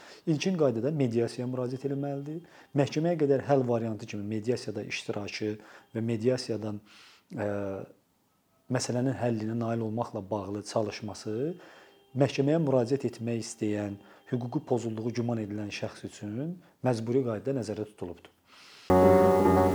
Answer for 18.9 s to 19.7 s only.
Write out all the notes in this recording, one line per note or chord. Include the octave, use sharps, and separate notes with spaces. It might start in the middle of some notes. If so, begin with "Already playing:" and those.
Already playing: F#2 F#3
G2
G2
G2
F#2
F#3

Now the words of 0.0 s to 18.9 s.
İlkin qaydada mediasiyaya müraciət etməlidir. Məhkəməyə qədər həll variantı kimi mediasiyada iştirakı və mediasiyadan e, məsələnin həllinə nail olmaqla bağlı çalışması məhkəməyə müraciət etmək istəyən, hüquqi pozulduğu güman edilən şəxs üçün məcburi qaydada nəzərdə tutulubdur.